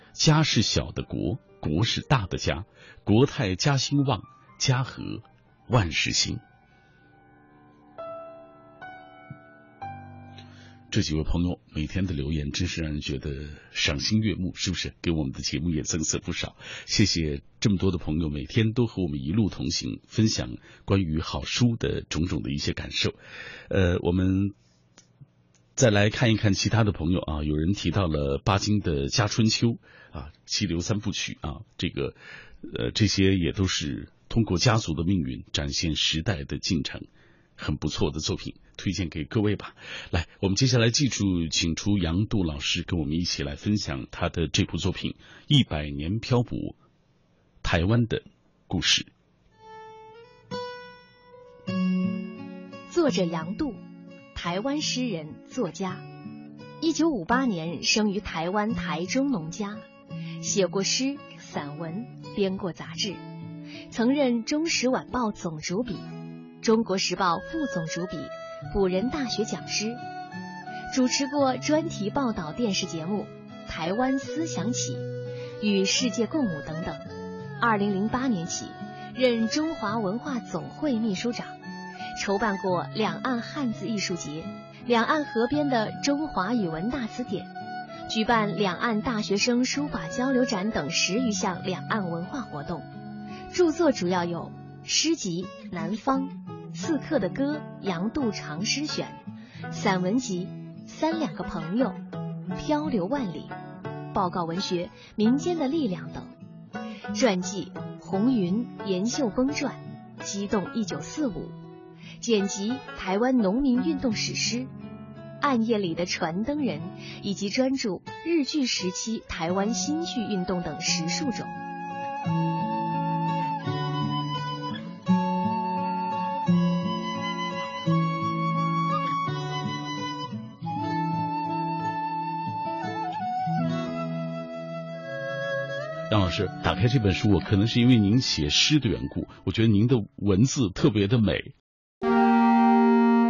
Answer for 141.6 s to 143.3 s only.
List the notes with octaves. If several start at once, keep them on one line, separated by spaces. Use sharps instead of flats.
A#3 G4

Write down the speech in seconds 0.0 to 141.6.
家是小的国，国是大的家。国泰家兴旺，家和万事兴。这几位朋友每天的留言真是让人觉得赏心悦目，是不是？给我们的节目也增色不少。谢谢这么多的朋友，每天都和我们一路同行，分享关于好书的种种的一些感受。呃，我们再来看一看其他的朋友啊，有人提到了巴金的《家春秋》啊，《七流三部曲》啊，这个呃，这些也都是通过家族的命运展现时代的进程。很不错的作品，推荐给各位吧。来，我们接下来记住，请出杨度老师跟我们一起来分享他的这部作品《一百年漂泊：台湾的故事》。作者杨度，台湾诗人、作家，一九五八年生于台湾台中农家，写过诗、散文，编过杂志，曾任《中时晚报》总主笔。中国时报副总主笔，辅仁大学讲师，主持过专题报道电视节目《台湾思想起》与《世界共舞》等等。二零零八年起，任中华文化总会秘书长，筹办过两岸汉字艺术节、两岸合编的中华语文大词典，举办两岸大学生书法交流展等十余项两岸文化活动。著作主要有诗集《南方》。刺客的歌《杨度长诗选》，散文集《三两个朋友》，漂流万里，报告文学《民间的力量》等，传记《红云严秀峰传》，激动一九四五，剪辑《台湾农民运动史诗》，暗夜里的传灯人，以及专注日据时期台湾新剧运动等十数种。师打开这本书，我可能是因为您写诗的缘故，我觉得您的文字特别的美。